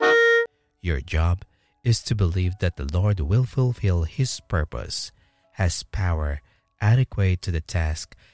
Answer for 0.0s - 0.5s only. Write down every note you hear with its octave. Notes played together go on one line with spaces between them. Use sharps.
D#4 F#4 A#4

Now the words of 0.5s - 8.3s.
Your job is to believe that the Lord will fulfill His purpose, has power adequate to the task,